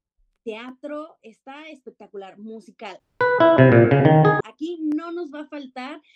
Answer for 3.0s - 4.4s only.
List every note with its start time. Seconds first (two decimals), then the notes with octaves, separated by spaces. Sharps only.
3.21 B4
3.40 E4
3.58 C3
3.72 A#2
3.91 C#3
4.05 D#3
4.25 G#4